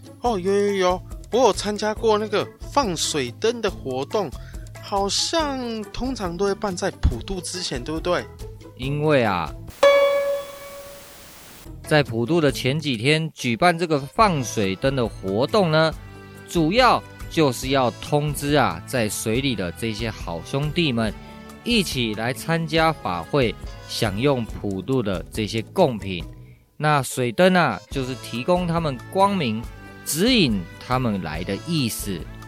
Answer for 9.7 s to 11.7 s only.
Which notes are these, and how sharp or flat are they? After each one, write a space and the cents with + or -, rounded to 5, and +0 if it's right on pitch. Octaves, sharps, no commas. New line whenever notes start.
C#5 +30